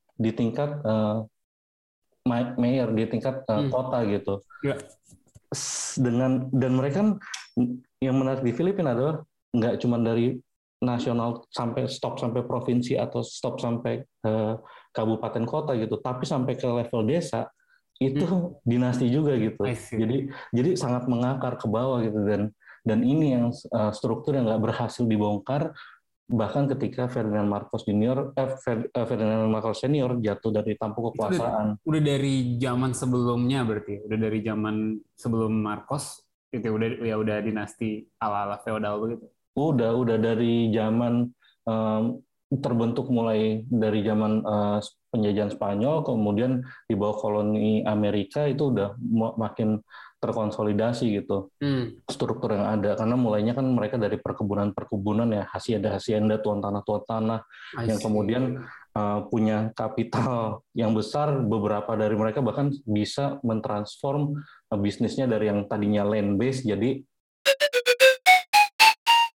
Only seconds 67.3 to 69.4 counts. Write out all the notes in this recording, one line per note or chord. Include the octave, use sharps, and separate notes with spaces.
C#5
D5
B4
B4
C5
F#5
G#5
A5
A#5